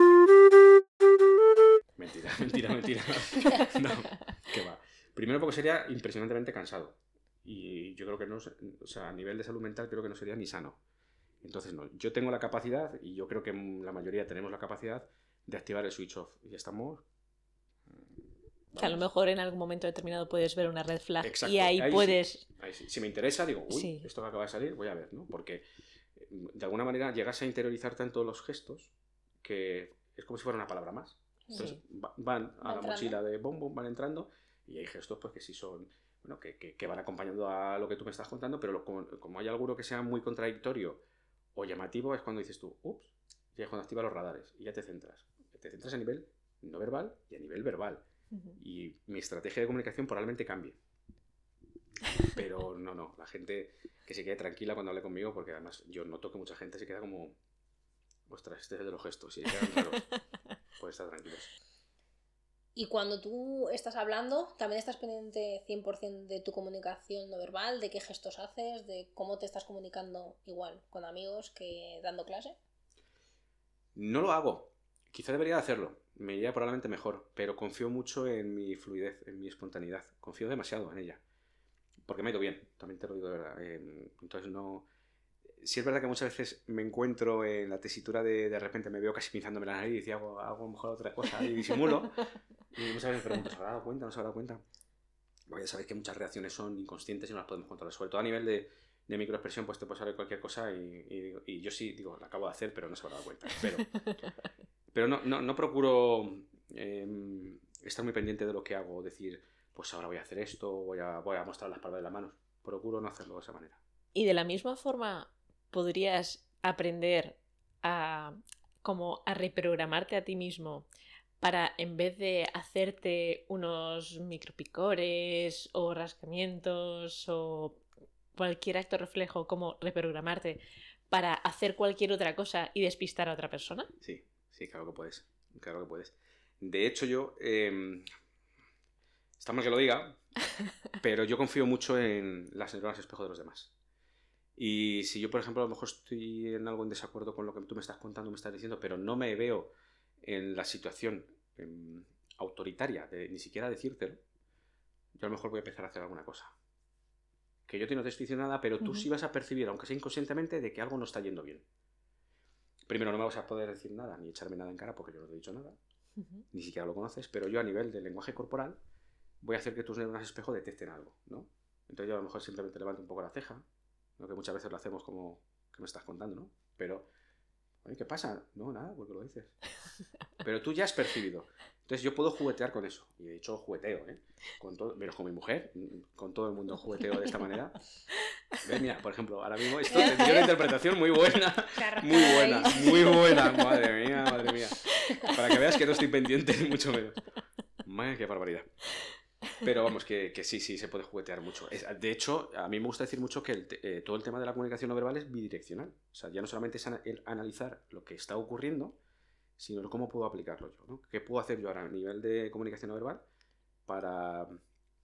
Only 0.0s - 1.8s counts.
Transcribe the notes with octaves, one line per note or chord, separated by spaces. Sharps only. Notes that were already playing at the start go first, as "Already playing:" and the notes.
Already playing: F4
G4
G4
G4
G4
A4
A4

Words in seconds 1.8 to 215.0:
Mentira, mentira, mentira. No, que va. Primero porque sería impresionantemente cansado. Y yo creo que no, o sea, a nivel de salud mental creo que no sería ni sano. Entonces, no, yo tengo la capacidad, y yo creo que la mayoría tenemos la capacidad de activar el switch off. Y estamos... Que a lo mejor en algún momento determinado puedes ver una red flag Exacto, y ahí, ahí sí. puedes... Ahí sí. Si me interesa, digo, uy, Sí. esto que acaba de salir, voy a ver, ¿no? Porque eh, de alguna manera llegas a interiorizar tanto los gestos que es como si fuera una palabra más. Entonces van a la mochila de bom, bom, van entrando y hay gestos pues que sí son, bueno, que, que- que van acompañando a lo que tú me estás contando, pero lo- como, como hay alguno que sea muy contradictorio o llamativo es cuando dices tú, ups, y es cuando activas los radares y ya te centras. Te centras a nivel no verbal y a nivel verbal. Y mi estrategia de comunicación probablemente cambie. Pero no, no, la gente que se quede tranquila cuando hable conmigo, porque además yo noto que mucha gente se queda como, ostras, este es el de los gestos, y quedan raros. Pues estar tranquilos. Y cuando tú estás hablando, también estás pendiente 100% de tu comunicación no verbal, de qué gestos haces, de cómo te estás comunicando igual con amigos que dando clase. No lo hago. Quizá debería hacerlo. Me iría probablemente mejor. Pero confío mucho en mi fluidez, en mi espontaneidad. Confío demasiado en ella. Porque me ha ido bien. También te lo digo de verdad. Eh, entonces no... Sí es verdad que muchas veces me encuentro en la tesitura de de repente me veo casi pinzándome la nariz y hago, hago mejor otra cosa y disimulo. y muchas veces me pregunto, ¿se habrá dado cuenta? ¿No se habrá dado cuenta? Porque ya sabéis que muchas reacciones son inconscientes y no las podemos controlar. Sobre todo a nivel de, de microexpresión, pues te puede salir cualquier cosa y, y y yo sí digo, la acabo de hacer, pero no se habrá dado cuenta. Pero, pero no, no, no procuro eh, estar muy pendiente de lo que hago, decir, pues ahora voy a hacer esto, voy a, voy a mostrar las palmas de las manos. Procuro no hacerlo de esa manera. Y de la misma forma podrías aprender a como a reprogramarte a ti mismo para, en vez de hacerte unos micropicores o rascamientos o cualquier acto reflejo, como reprogramarte para hacer cualquier otra cosa y despistar a otra persona? Sí, sí, claro que puedes. Claro que puedes. De hecho, yo. eh, está mal que lo diga, pero yo confío mucho en las neuronas espejo de los demás. Y si yo, por ejemplo, a lo mejor estoy en algo en desacuerdo con lo que tú me estás contando, me estás diciendo, pero no me veo en la situación em, autoritaria de ni siquiera decírtelo, yo a lo mejor voy a empezar a hacer alguna cosa. Que yo te no te estoy diciendo nada, pero tú sí vas a percibir, aunque sea inconscientemente, de que algo no está yendo bien. Primero, no me vas a poder decir nada, ni echarme nada en cara, porque yo no te he dicho nada Ujú. ni siquiera lo conoces, pero yo a nivel de lenguaje corporal voy a hacer que tus neuronas espejo detecten algo, ¿no? Entonces yo a lo mejor simplemente levanto un poco la ceja, lo que muchas veces lo hacemos como que me estás contando, ¿no? Pero, oye, ¿qué pasa? No, nada, porque lo dices. Pero tú ya has percibido. Entonces yo puedo juguetear con eso. Y de hecho jugueteo, ¿eh? Con todo, menos con mi mujer, con todo el mundo jugueteo de esta manera. ¿Ves? Mira, por ejemplo, ahora mismo esto tiene una interpretación muy buena. Muy buena, muy buena. Madre mía, madre mía. Para que veas que no estoy pendiente, ni mucho menos. Madre, qué barbaridad. Pero vamos, que, que sí, sí, se puede juguetear mucho. Es- de hecho, a mí me gusta decir mucho que el eh, todo el tema de la comunicación no verbal es bidireccional. O sea, ya no solamente es ana- el analizar lo que está ocurriendo, sino el cómo puedo aplicarlo yo. ¿no? ¿Qué puedo hacer yo ahora a nivel de comunicación no verbal para